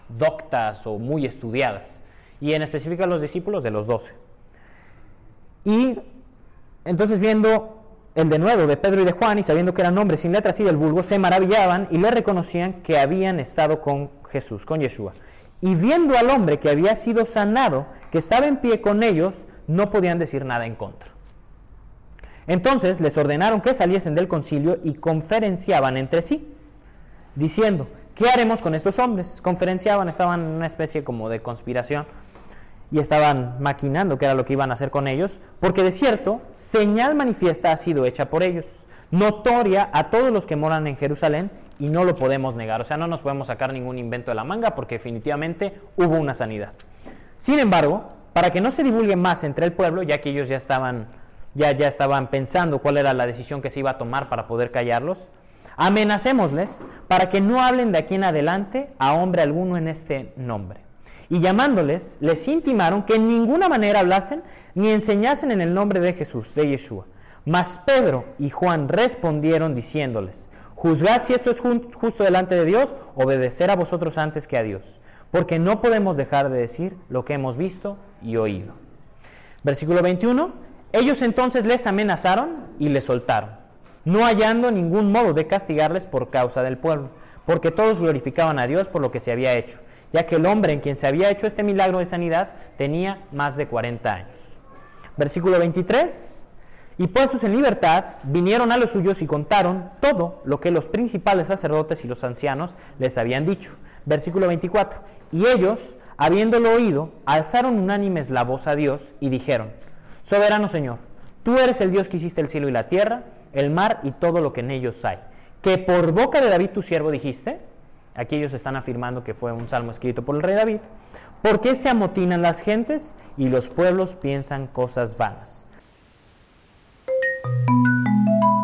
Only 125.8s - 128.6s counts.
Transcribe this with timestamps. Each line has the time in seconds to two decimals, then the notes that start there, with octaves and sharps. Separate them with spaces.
127.08 C5
127.22 A#6
127.44 B2
127.68 B3
127.85 F#6
128.06 G#3
128.27 E5
128.42 B5